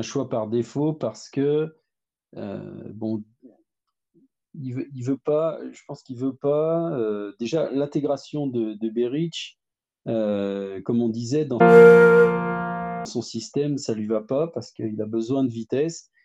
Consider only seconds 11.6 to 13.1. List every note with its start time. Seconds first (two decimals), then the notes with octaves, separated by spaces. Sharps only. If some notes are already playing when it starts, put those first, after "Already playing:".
Already playing: F3 A#3 F4
11.70 A#4